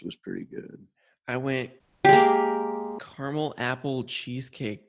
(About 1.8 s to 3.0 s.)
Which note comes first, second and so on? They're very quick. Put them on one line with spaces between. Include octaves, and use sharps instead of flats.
G4 G#3 A#3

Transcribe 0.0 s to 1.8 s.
was pretty good. I went